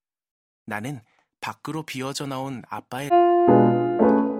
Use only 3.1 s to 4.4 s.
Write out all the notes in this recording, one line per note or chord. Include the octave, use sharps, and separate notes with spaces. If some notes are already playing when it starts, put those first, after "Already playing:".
Already playing: F4
B2 G#3 D4 G#4 B4
A3 C#4 G#4 B4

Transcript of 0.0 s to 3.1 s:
나는 밖으로 비어져 나온 아빠의